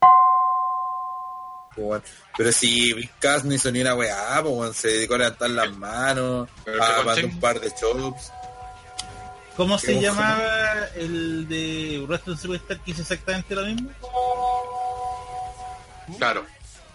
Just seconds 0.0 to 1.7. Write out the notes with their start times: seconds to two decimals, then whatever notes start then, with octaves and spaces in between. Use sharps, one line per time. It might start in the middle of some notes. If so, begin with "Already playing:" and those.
0.02 F#5 C6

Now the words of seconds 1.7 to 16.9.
pues. Pero sí, Big Cass no hizo ni una weá, pues, weón. Se dedicó a levantar las manos, a mandar un par de chops. ¿Cómo se Qué llamaba el de Wrestling Superstar que hizo exactamente lo mismo? Claro.